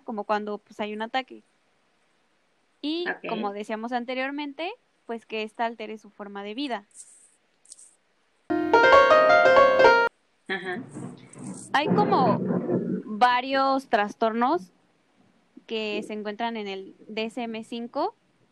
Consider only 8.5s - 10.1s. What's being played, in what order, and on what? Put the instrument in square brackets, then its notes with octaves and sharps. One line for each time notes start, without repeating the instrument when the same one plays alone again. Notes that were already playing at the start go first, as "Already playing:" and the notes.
Already playing: [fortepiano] D#4 F4
A#4
C5
C#5
D#5
F5
C5
C#5
C5
A#4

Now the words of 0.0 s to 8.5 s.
Como cuando pues hay un ataque. Y como decíamos anteriormente, pues que esta altere su forma de vida.